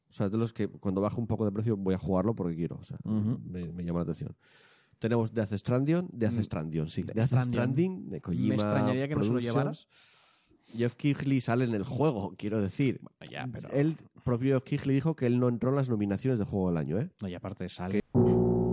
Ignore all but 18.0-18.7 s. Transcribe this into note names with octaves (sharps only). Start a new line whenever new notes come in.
A#1 A#2 F#3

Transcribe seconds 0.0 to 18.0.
O sea, es de los que cuando baje un poco de precio voy a jugarlo porque quiero. O sea, me, me llama la atención. Tenemos Death Stranding, Death Stranding, sí. Death Stranding. Stranding de Kojima Me extrañaría que no se lo Productions. Jeff Kigley sale en el juego, quiero decir. ya, pero- El propio Jeff Kigley dijo que él no entró en las nominaciones de juego del año, ¿eh? No, y aparte sale.